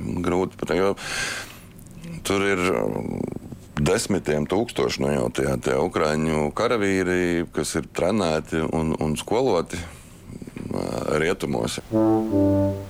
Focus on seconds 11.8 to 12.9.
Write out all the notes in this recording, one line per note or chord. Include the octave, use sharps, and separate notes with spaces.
A2
G2 D4